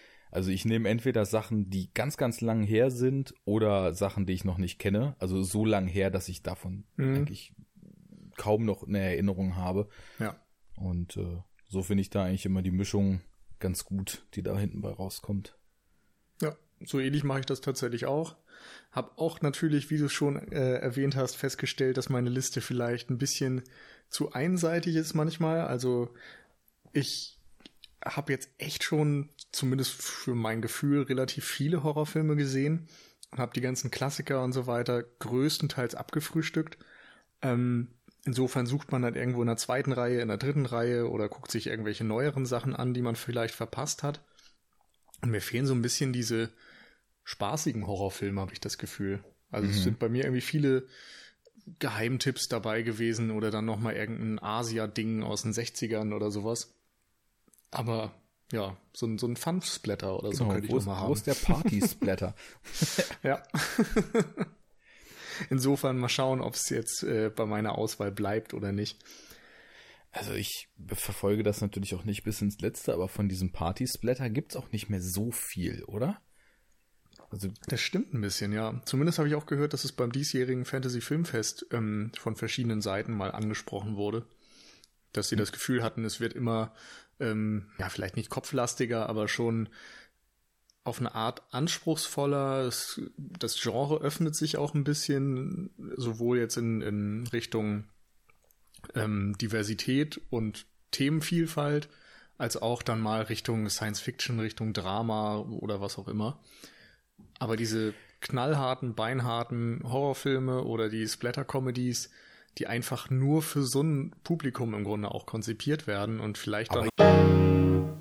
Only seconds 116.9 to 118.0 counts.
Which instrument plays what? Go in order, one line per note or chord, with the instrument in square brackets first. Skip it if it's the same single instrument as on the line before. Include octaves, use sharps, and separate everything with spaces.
[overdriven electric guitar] F#2 F#3 [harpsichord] D#3 [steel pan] G#4 D#5 G#5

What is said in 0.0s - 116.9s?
Also ich nehme entweder Sachen, die ganz, ganz lang her sind oder Sachen, die ich noch nicht kenne. Also so lang her, dass ich davon mhm. eigentlich kaum noch eine Erinnerung habe. Ja. Und äh, so finde ich da eigentlich immer die Mischung ganz gut, die da hinten bei rauskommt. Ja, so ähnlich mache ich das tatsächlich auch. Hab auch natürlich, wie du schon äh, erwähnt hast, festgestellt, dass meine Liste vielleicht ein bisschen zu einseitig ist manchmal. Also ich habe jetzt echt schon, zumindest für mein Gefühl, relativ viele Horrorfilme gesehen und habe die ganzen Klassiker und so weiter größtenteils abgefrühstückt. Ähm, insofern sucht man dann irgendwo in der zweiten Reihe, in der dritten Reihe oder guckt sich irgendwelche neueren Sachen an, die man vielleicht verpasst hat. Und mir fehlen so ein bisschen diese spaßigen Horrorfilme, habe ich das Gefühl. Also mhm. es sind bei mir irgendwie viele Geheimtipps dabei gewesen oder dann nochmal irgendein Asia-Ding aus den 60ern oder sowas. Aber ja, so ein, so ein Fun-Splatter oder so genau, könnte ich noch mal haben. Wo ist der Party-Splatter? ja. Insofern mal schauen, ob es jetzt äh, bei meiner Auswahl bleibt oder nicht. Also ich verfolge das natürlich auch nicht bis ins Letzte, aber von diesem Party-Splatter gibt's auch nicht mehr so viel, oder? Also das stimmt ein bisschen, ja. Zumindest habe ich auch gehört, dass es beim diesjährigen Fantasy Filmfest ähm, von verschiedenen Seiten mal angesprochen wurde, dass sie hm. das Gefühl hatten, es wird immer, ähm, ja vielleicht nicht kopflastiger, aber schon auf eine Art anspruchsvoller. Es, das Genre öffnet sich auch ein bisschen, sowohl jetzt in, in Richtung ähm, Diversität und Themenvielfalt, als auch dann mal Richtung Science Fiction, Richtung Drama oder was auch immer. Aber diese knallharten, beinharten Horrorfilme oder die Splatter-Comedies, die einfach nur für so ein Publikum im Grunde auch konzipiert werden und vielleicht dann